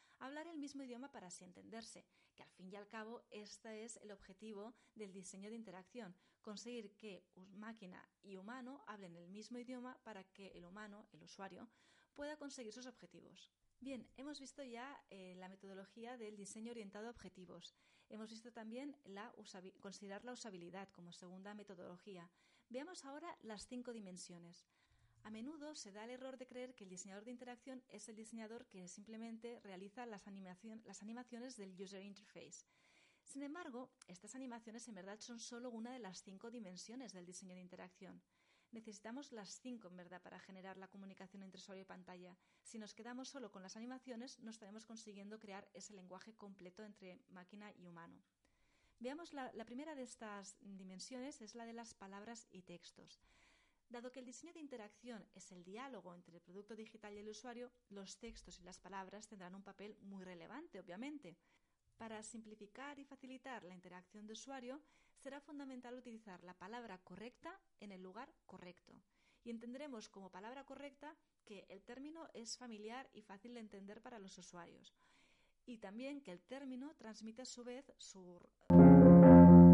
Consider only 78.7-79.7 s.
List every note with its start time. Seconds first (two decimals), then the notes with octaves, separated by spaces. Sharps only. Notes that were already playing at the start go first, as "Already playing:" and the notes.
Already playing: F2
78.79 C#3
79.01 F3
79.23 F2
79.44 F2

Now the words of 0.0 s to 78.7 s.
hablar el mismo idioma para así entenderse, que al fin y al cabo este es el objetivo del diseño de interacción, conseguir que máquina y humano hablen el mismo idioma para que el humano, el usuario, pueda conseguir sus objetivos. Bien, hemos visto ya eh, la metodología del diseño orientado a objetivos. Hemos visto también la considerar la usabilidad como segunda metodología. Veamos ahora las cinco dimensiones. A menudo se da el error de creer que el diseñador de interacción es el diseñador que simplemente realiza las, las animaciones del user interface. Sin embargo, estas animaciones en verdad son solo una de las cinco dimensiones del diseño de interacción necesitamos las cinco en verdad para generar la comunicación entre usuario y pantalla. Si nos quedamos solo con las animaciones, no estaremos consiguiendo crear ese lenguaje completo entre máquina y humano. Veamos la, la primera de estas dimensiones, es la de las palabras y textos. Dado que el diseño de interacción es el diálogo entre el producto digital y el usuario, los textos y las palabras tendrán un papel muy relevante, obviamente. Para simplificar y facilitar la interacción de usuario, será fundamental utilizar la palabra correcta en el lugar correcto. Y entenderemos como palabra correcta que el término es familiar y fácil de entender para los usuarios. Y también que el término transmite a su vez su,